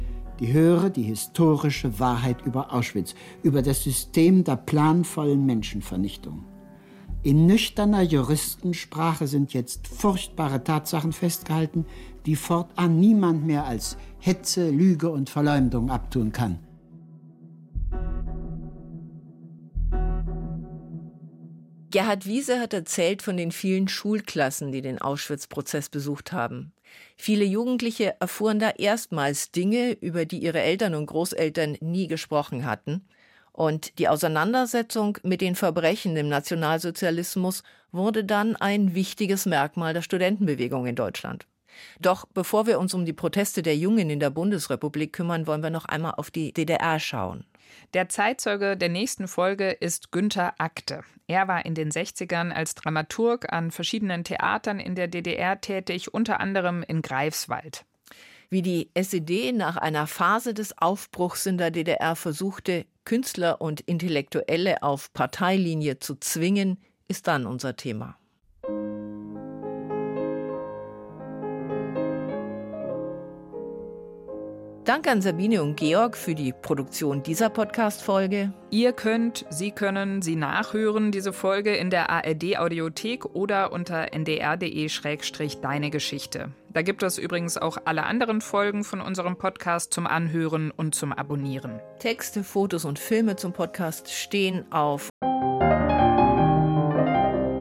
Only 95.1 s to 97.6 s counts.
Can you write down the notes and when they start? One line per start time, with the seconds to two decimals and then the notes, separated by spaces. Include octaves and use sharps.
95.22 C4 G5
95.41 C3 G5
95.61 D#2 F5
95.71 D#5
95.80 D4
95.89 G#5
95.98 A#2 G5
96.18 C2 G#5
96.37 D#3 G5
96.56 D#3
96.76 D3
96.91 D5
96.95 C4 D#5
97.06 F5
97.14 C2 G5
97.24 D#5
97.33 C2 D5
97.43 C5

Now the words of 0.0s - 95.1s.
Die höre die historische Wahrheit über Auschwitz, über das System der planvollen Menschenvernichtung. In nüchterner Juristensprache sind jetzt furchtbare Tatsachen festgehalten, die fortan niemand mehr als Hetze, Lüge und Verleumdung abtun kann. Gerhard Wiese hat erzählt von den vielen Schulklassen, die den Auschwitz-Prozess besucht haben. Viele Jugendliche erfuhren da erstmals Dinge, über die ihre Eltern und Großeltern nie gesprochen hatten. Und die Auseinandersetzung mit den Verbrechen im Nationalsozialismus wurde dann ein wichtiges Merkmal der Studentenbewegung in Deutschland. Doch bevor wir uns um die Proteste der Jungen in der Bundesrepublik kümmern, wollen wir noch einmal auf die DDR schauen. Der Zeitzeuge der nächsten Folge ist Günther Akte. Er war in den 60ern als Dramaturg an verschiedenen Theatern in der DDR tätig, unter anderem in Greifswald. Wie die SED nach einer Phase des Aufbruchs in der DDR versuchte, Künstler und Intellektuelle auf Parteilinie zu zwingen, ist dann unser Thema. Danke an Sabine und Georg für die Produktion dieser Podcast-Folge. Ihr könnt, Sie können sie nachhören, diese Folge in der ARD-Audiothek oder unter ndr.de-deine Geschichte. Da gibt es übrigens auch alle anderen Folgen von unserem Podcast zum Anhören und zum Abonnieren. Texte, Fotos und Filme zum Podcast stehen auf